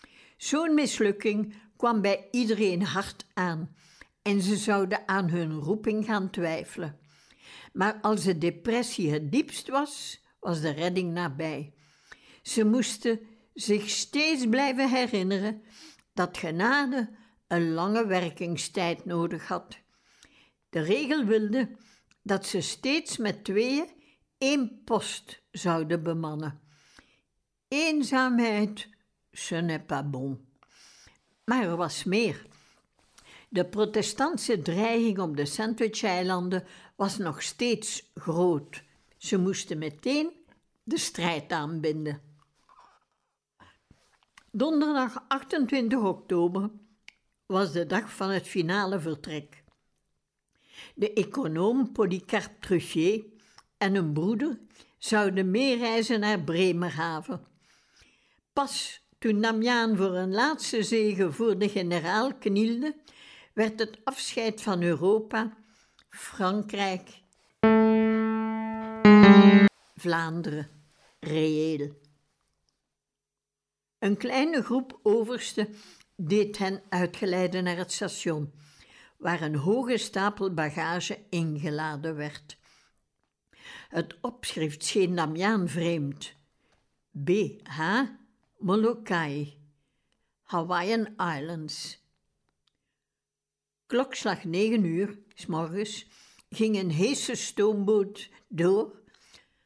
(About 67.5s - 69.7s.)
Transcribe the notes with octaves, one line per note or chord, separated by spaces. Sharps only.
A3
G#3
G3